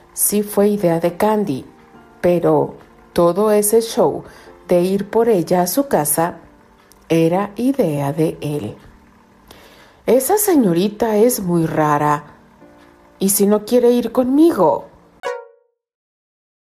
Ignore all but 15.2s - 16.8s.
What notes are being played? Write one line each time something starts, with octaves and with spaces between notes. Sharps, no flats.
A#4 B4 C#5 F#5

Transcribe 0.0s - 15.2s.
sí fue idea de Candy, pero todo ese show de ir por ella a su casa era idea de él. Esa señorita es muy rara. ¿Y si no quiere ir conmigo?